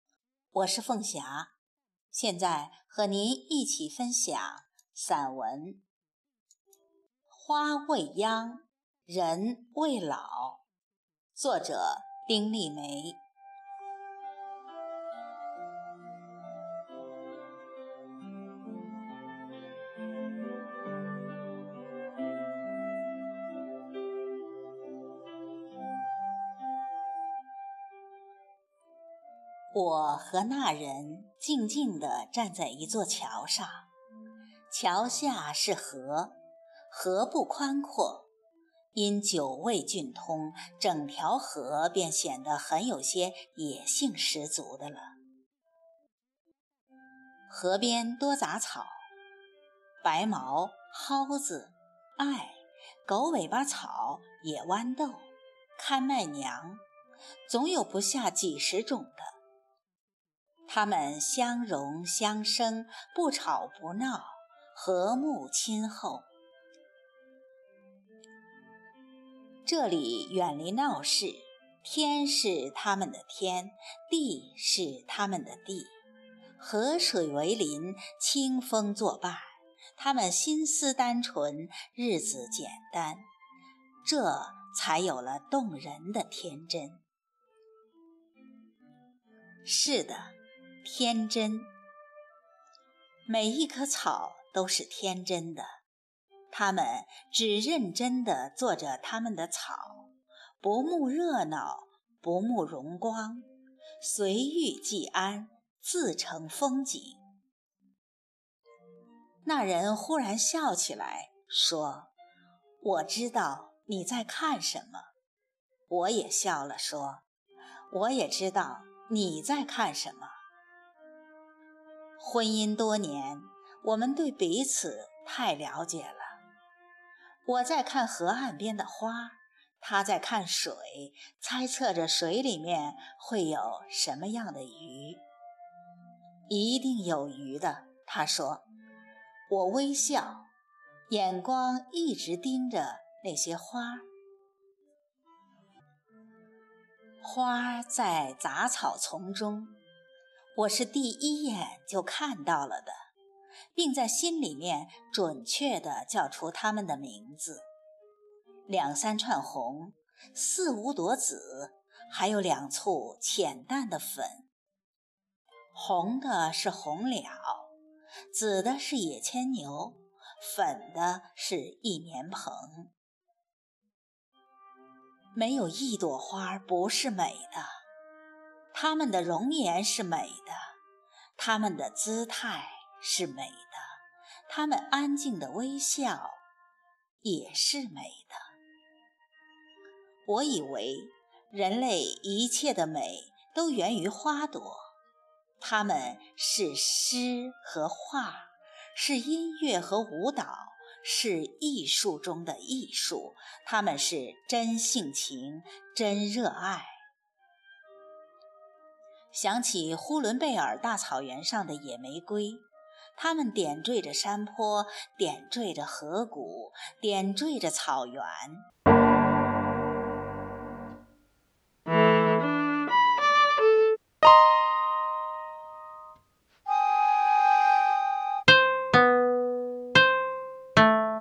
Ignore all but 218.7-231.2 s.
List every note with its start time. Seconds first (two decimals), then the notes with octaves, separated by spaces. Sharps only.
218.86 G1 A#3 A5 B5
221.88 E3 A3
222.41 D4
222.90 B5
223.20 D5
223.60 A4
224.23 D#5 A#5 C6
226.67 G5 G#5 D#6
228.48 C5
228.94 B3
229.95 C5
230.77 A3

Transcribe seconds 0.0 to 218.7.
我是凤霞，现在和您一起分享散文《花未央，人未老》，作者丁立梅。我和那人静静地站在一座桥上，桥下是河，河不宽阔，因久未浚通，整条河便显得很有些野性十足的了。河边多杂草，白毛、蒿子、艾、狗尾巴草、野豌豆、看麦娘，总有不下几十种的。他们相融相生，不吵不闹，和睦亲厚。这里远离闹市，天是他们的天，地是他们的地，河水为邻，清风作伴。他们心思单纯，日子简单，这才有了动人的天真。是的。天真，每一棵草都是天真的，它们只认真地做着它们的草，不慕热闹，不慕荣光，随遇即安，自成风景。那人忽然笑起来，说：“我知道你在看什么。”我也笑了，说：“我也知道你在看什么。”婚姻多年，我们对彼此太了解了。我在看河岸边的花，他在看水，猜测着水里面会有什么样的鱼。一定有鱼的，他说。我微笑，眼光一直盯着那些花。花在杂草丛中。我是第一眼就看到了的，并在心里面准确地叫出它们的名字：两三串红，四五朵紫，还有两簇浅淡的粉。红的是红了，紫的是野牵牛，粉的是一年蓬。没有一朵花不是美的。他们的容颜是美的，他们的姿态是美的，他们安静的微笑也是美的。我以为人类一切的美都源于花朵，它们是诗和画，是音乐和舞蹈，是艺术中的艺术，它们是真性情、真热爱。想起呼伦贝尔大草原上的野玫瑰，它们点缀着山坡，点缀着河谷，点缀着草原，